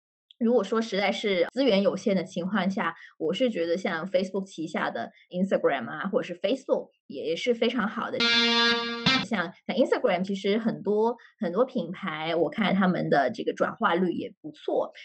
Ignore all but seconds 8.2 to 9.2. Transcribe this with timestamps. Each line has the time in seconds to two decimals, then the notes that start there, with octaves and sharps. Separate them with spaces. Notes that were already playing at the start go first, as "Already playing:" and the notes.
Already playing: A#3
9.08 C4